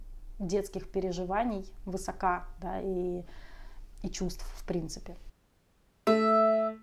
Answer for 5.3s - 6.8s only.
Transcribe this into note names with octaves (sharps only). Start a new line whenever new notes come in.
A3 E5